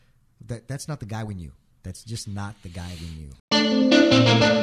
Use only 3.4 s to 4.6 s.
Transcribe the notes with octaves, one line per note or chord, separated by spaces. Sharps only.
A3 D4
C4
D4 E4
A#2 C4
A#3
A3
D4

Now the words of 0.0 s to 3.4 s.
that that's not the guy we knew. That's just not the guy we knew.